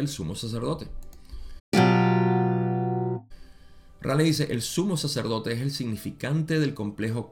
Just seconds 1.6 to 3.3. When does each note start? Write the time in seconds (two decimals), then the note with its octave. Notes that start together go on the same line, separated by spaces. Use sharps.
1.73 B2 F#3 F4 G4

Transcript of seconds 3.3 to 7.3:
Raleigh dice, el sumo sacerdote es el significante del complejo